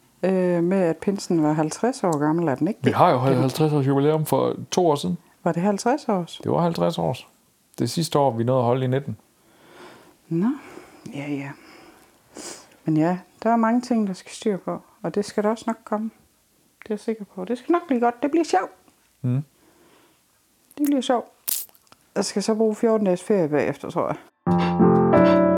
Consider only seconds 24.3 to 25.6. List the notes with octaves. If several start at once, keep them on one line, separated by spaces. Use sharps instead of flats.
F2
C3 F3 A3
F#2 D4 E4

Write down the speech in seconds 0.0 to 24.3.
Øh, med at pinsen var 50 år gammel, er den ikke? Vi har jo holdt 50 års jubilæum for to år siden. Var det 50 års? Det var 50 års. Det sidste år, vi nåede at holde i 19. Nå, ja, ja. Men ja, der er mange ting, der skal styr på, og det skal der også nok komme. Det er jeg sikker på. Det skal nok blive godt. Det bliver sjovt. Mm. Det bliver sjovt. Jeg skal så bruge 14 dages ferie bagefter, tror jeg.